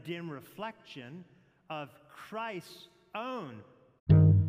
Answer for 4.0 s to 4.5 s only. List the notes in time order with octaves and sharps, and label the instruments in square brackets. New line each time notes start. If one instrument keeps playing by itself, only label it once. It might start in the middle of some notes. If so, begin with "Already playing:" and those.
[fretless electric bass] G2 D#3